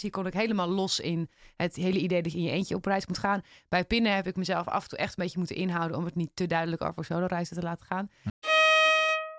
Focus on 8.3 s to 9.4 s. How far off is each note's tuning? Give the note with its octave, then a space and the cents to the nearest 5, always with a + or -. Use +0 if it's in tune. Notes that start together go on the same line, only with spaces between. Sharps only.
D#5 +25